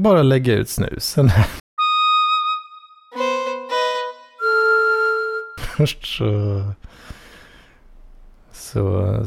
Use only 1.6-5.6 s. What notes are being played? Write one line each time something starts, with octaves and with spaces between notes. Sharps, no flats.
D#6
B3 C5
B4 D#5
A4 F6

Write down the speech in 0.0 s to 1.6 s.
bara lägga ut snusen här